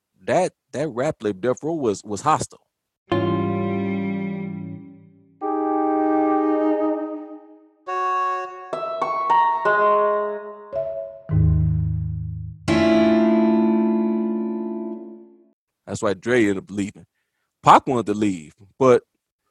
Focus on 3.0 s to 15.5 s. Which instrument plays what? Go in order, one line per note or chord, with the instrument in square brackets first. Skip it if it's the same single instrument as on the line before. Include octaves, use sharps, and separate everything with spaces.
[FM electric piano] G#2 E3 C#4 [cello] G3 [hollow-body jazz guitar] F4
[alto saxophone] D#4 [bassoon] G4 [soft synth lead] G#4
[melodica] F#4 C#5
[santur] E5
C#6
A#5
G#3
[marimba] C#5 E5
D#2 G#2 D#3
[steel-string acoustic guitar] A3 C#4 D4 E4 F4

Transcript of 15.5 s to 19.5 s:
That's why Dre ended up leaving. Pac wanted to leave, but